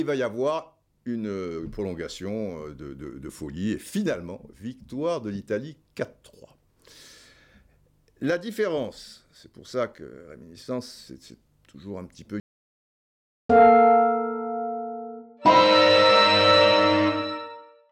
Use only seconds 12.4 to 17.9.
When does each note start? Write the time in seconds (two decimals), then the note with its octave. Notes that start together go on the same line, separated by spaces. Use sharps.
13.49 A#3 A4 F5
15.46 D#4 A#4 C5 D5 B5 E6